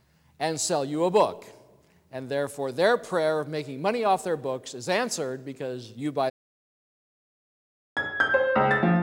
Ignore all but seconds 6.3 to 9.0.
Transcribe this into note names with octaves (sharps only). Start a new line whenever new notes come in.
G#6
G6
C5
C#2
A6
F3